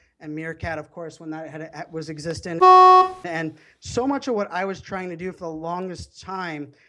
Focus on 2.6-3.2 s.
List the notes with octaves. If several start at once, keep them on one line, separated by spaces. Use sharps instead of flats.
F#4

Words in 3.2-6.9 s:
And so much of what I was trying to do for the longest time